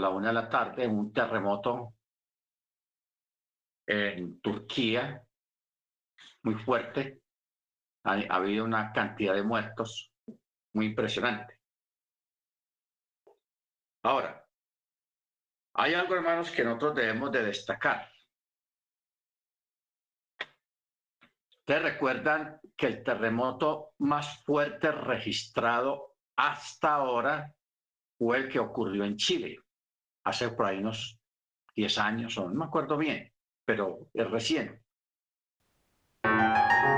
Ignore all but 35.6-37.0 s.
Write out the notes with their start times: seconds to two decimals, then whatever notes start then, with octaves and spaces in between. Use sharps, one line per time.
36.24 A2
36.39 G5
36.55 G#5
36.70 A#5
36.83 C#3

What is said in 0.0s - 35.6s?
la una de la tarde, un terremoto en Turquía muy fuerte ha, habido una cantidad de muertos muy impresionante. Ahora, hay algo, hermanos, que nosotros debemos de destacar. Ustedes recuerdan que el terremoto más fuerte registrado hasta ahora fue el que ocurrió en Chile, hace por ahí unos 10 años, o no me acuerdo bien, pero es reciente.